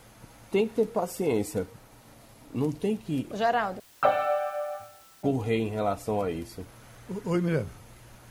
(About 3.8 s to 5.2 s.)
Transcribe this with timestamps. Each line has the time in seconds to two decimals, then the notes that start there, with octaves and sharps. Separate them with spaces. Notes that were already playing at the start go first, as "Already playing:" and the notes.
4.03 D5 F#5 G5 E6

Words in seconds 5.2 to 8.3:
correr em relação a isso. Oi, Mirella.